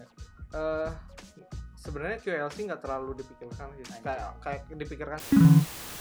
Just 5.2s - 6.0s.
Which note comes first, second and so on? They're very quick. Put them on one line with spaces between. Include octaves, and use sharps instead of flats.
C#4 G#3 E3 D3